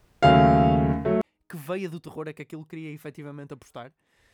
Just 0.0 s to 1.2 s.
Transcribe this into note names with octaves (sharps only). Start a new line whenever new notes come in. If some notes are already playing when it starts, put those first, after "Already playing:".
D#2 C#3 F#3 A3 F5
F#3 A3